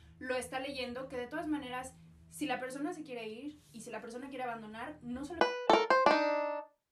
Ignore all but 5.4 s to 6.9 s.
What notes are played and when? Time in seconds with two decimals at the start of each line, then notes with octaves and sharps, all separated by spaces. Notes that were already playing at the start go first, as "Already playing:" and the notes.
5.41 B4
5.70 A4 A#4
5.90 C5
6.06 D4 D#4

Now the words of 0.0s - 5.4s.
lo está leyendo, que de todas maneras, si la persona se quiere ir y si la persona quiere abandonar, no se lo